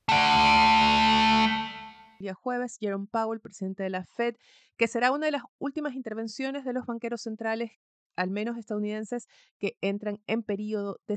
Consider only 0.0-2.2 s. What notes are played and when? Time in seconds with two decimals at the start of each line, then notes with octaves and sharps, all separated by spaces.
0.09 A3 F#5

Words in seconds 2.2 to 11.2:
día jueves, Jerome Powell, presidente de la Fed, que será una de las últimas intervenciones de los banqueros centrales, al menos estadounidenses, que entran en periodo de